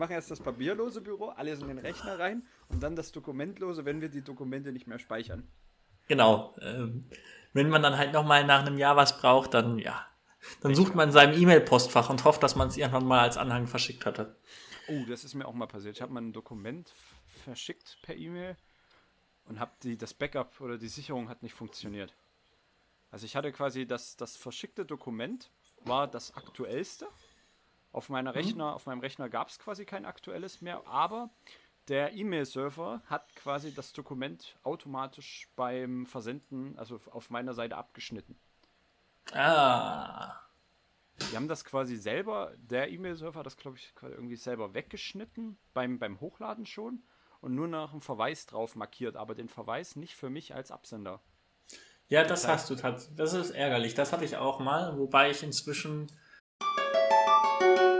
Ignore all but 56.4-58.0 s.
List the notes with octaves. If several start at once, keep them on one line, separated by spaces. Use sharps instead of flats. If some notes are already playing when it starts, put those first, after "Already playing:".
D6
C#5
E5
A5
D6
C#5
F#4
F#4